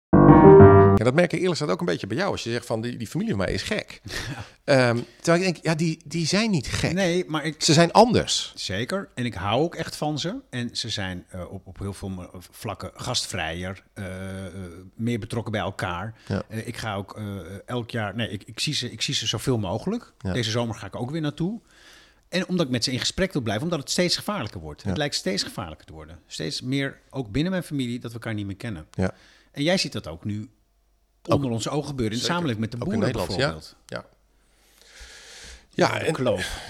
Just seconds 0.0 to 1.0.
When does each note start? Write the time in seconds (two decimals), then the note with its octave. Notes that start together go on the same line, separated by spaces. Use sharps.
0.13 G1
0.28 D#3
0.44 G3
0.60 G2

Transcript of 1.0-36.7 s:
En dat merk ik eerlijk gezegd ook een beetje bij jou. Als je zegt van die, die familie van mij is gek. Ehm, terwijl ik denk, ja, die, die zijn niet gek. Nee, maar ik... Ze zijn anders. Zeker. En ik hou ook echt van ze. En ze zijn eh, op, op heel veel vlakken gastvrijer. eh, meer betrokken bij elkaar. Ja. Ik ga ook elk jaar... Nee, ik, ik, zie ze, ik zie ze zoveel mogelijk. Ja. Deze zomer ga ik ook weer naartoe. En omdat ik met ze in gesprek wil blijven, omdat het steeds gevaarlijker wordt. Het lijkt steeds gevaarlijker te worden. Steeds meer, ook binnen mijn familie, dat we elkaar niet meer kennen. Ja. En jij ziet dat ook nu onder onze ogen gebeuren. In de samenleving met de boeren bijvoorbeeld. Ja. ja. Ja, en, kloof.